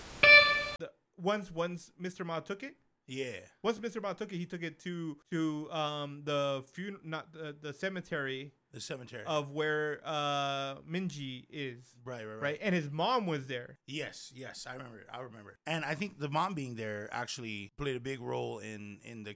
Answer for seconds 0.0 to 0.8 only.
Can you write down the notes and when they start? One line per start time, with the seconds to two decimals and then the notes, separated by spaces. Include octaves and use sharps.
0.24 D5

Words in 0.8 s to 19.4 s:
the, once once Mr. Ma took it, Yeah. once Mr. Ma took it, he took it to to um the fun not the, the cemetery The cemetery. of where uh Minji is. right, right, right, Right, and his mom was there. Yes, yes, I remember. it. I remember. it. And I think the mom being there actually played a big role in in the